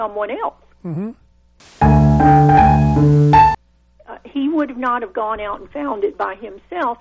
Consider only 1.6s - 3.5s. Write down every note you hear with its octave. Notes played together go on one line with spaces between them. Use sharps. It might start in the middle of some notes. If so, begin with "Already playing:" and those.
D2 G#5
D3 G5
G5
D2 G#5
D3
A5